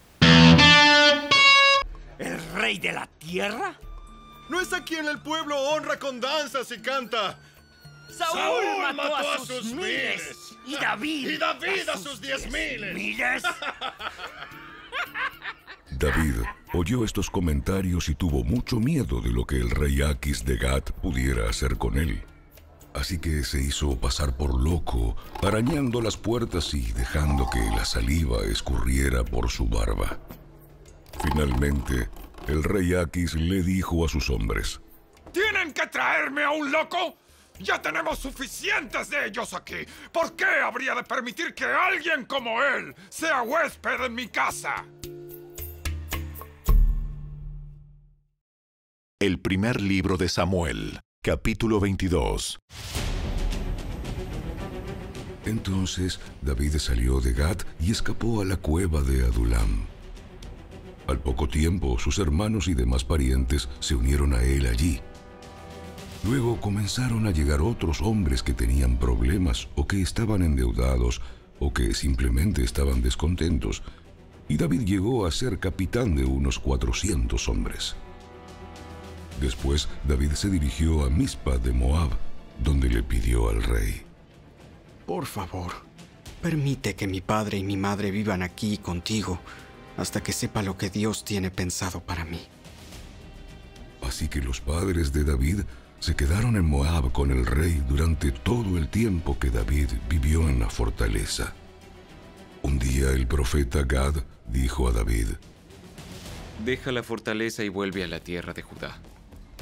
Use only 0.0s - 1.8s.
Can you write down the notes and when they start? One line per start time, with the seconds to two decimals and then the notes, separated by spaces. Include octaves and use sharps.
0.22 E2
0.59 D4
1.32 C#5